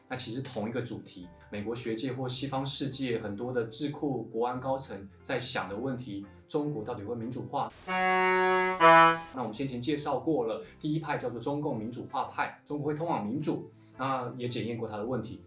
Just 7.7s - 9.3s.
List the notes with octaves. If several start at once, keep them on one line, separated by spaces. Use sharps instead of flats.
F#3
E3